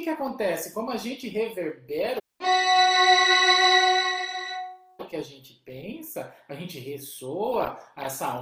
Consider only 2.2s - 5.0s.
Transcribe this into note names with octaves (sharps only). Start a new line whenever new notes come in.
F#4 B6